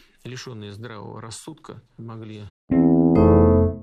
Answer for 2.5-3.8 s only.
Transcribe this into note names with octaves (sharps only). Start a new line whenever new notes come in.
E2 C4
F1 A3 B3 D#4 C5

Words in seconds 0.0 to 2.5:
лишенные здравого рассудка, могли